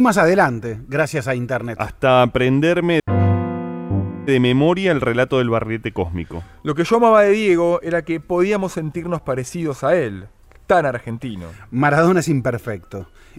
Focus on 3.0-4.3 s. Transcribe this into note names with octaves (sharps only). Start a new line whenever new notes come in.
G2 F3 B3 F4
G2